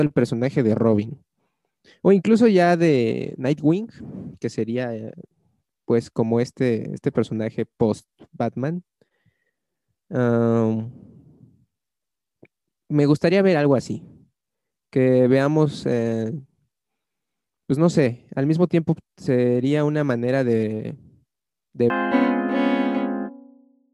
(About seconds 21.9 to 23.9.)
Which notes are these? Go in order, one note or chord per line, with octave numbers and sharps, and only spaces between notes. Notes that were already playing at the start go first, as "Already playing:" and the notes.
Already playing: G#3 C4 F4 G#4 C5
B3 C#4
B3 C#4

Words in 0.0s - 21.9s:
al personaje de Robin. O incluso ya de Nightwing, que sería eh, pues como este, este personaje post-Batman. me gustaría ver algo así. Que veamos, eh, pues no sé, al mismo tiempo sería una manera de, de